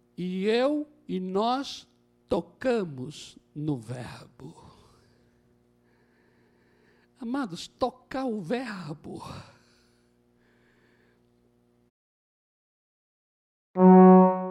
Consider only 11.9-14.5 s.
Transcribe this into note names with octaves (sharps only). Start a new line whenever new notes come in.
F#3